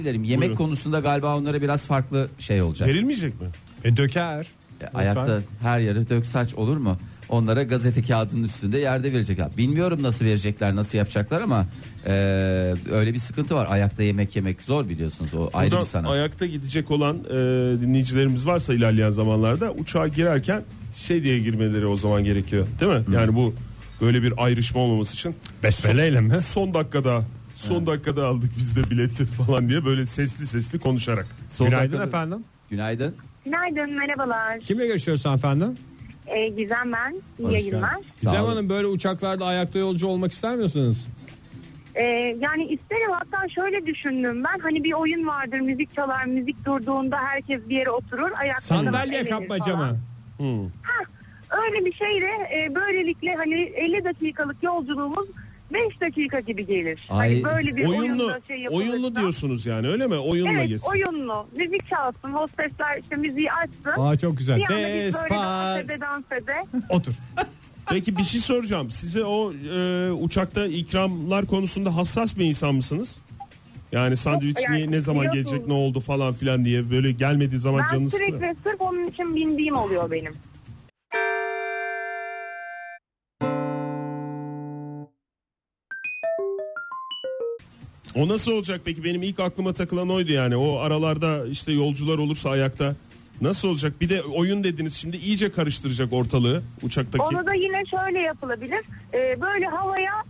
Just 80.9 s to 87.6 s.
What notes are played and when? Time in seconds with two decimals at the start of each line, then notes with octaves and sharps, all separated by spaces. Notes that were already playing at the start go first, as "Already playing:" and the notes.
81.12 G4 A4 F5 A#5 G6 A6 D7
83.41 D3 C4
85.91 G6
86.04 D#7
86.23 E5
86.39 G4
86.59 D#5
86.76 F6
86.92 C6
87.11 F#7
87.24 C5
87.40 A#4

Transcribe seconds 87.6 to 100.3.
O nasıl olacak peki? Benim ilk aklıma takılan oydu yani. O aralarda işte yolcular olursa ayakta nasıl olacak? Bir de oyun dediniz şimdi iyice karıştıracak ortalığı uçaktaki. Onu da yine şöyle yapılabilir. Ee, böyle havaya